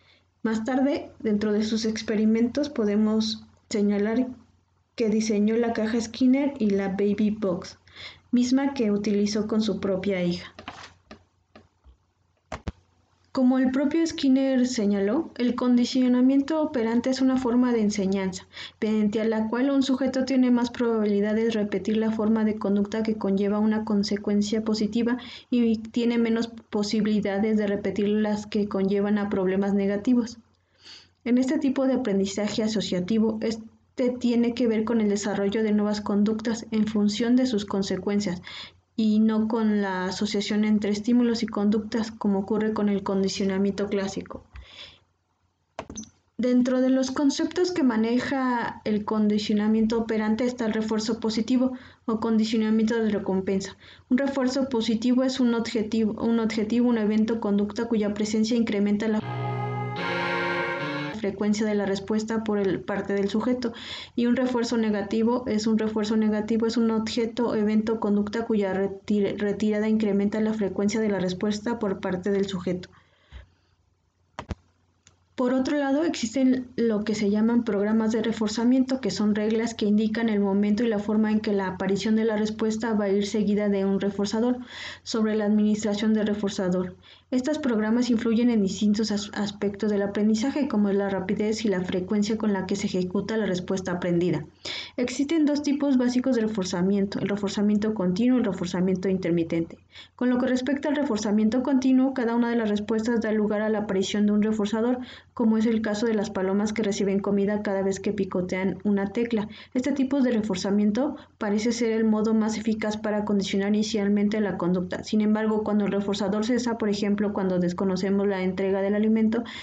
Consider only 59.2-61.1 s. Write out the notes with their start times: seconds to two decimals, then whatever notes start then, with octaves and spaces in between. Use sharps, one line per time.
59.21 B1 G#4
59.97 F3 C#4 A#4 C5 C#5
60.81 D3 C#5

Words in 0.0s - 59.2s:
Más tarde, dentro de sus experimentos, podemos señalar que diseñó la caja Skinner y la Baby Box, misma que utilizó con su propia hija. Como el propio Skinner señaló, el condicionamiento operante es una forma de enseñanza, mediante la cual un sujeto tiene más probabilidades de repetir la forma de conducta que conlleva una consecuencia positiva y tiene menos posibilidades de repetir las que conllevan a problemas negativos. En este tipo de aprendizaje asociativo, tiene que ver con el desarrollo de nuevas conductas en función de sus consecuencias y no con la asociación entre estímulos y conductas como ocurre con el condicionamiento clásico. Dentro de los conceptos que maneja el condicionamiento operante está el refuerzo positivo o condicionamiento de recompensa. Un refuerzo positivo es un objetivo, un, objetivo, un evento conducta cuya presencia incrementa la